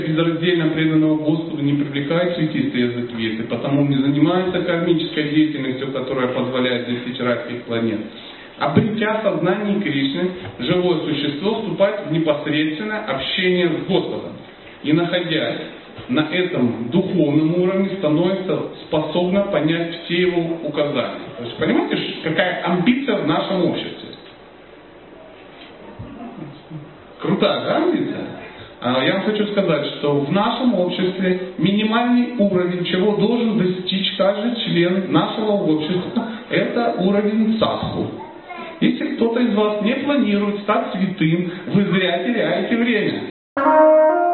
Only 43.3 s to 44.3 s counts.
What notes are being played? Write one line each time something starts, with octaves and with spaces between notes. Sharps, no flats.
C#4
D#4
F4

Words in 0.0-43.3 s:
безраздельно преданного Господу не привлекает светистый язык весы, потому не занимается кармической деятельностью, которая позволяет достичь райских планет. Обретя сознание Кришны, живое существо вступает в непосредственное общение с Господом. И находясь на этом духовном уровне становится способна понять все его указания. То есть понимаете, какая амбиция в нашем обществе? Крутая да, амбиция? А, я вам хочу сказать, что в нашем обществе минимальный уровень, чего должен достичь каждый член нашего общества, это уровень садху. Если кто-то из вас не планирует стать святым, вы зря теряете время,